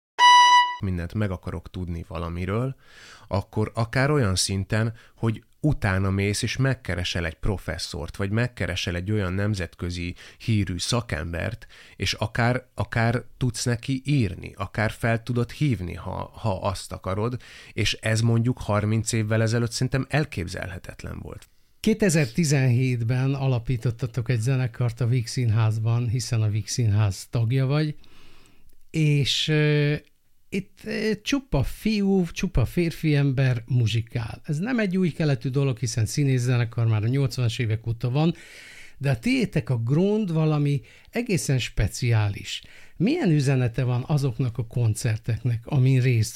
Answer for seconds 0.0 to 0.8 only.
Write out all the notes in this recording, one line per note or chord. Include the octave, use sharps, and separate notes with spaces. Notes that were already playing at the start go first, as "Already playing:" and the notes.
B5